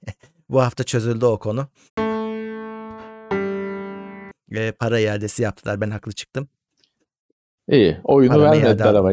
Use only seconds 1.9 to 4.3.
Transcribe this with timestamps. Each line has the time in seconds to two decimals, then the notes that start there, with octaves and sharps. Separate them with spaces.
1.97 A3
3.31 G3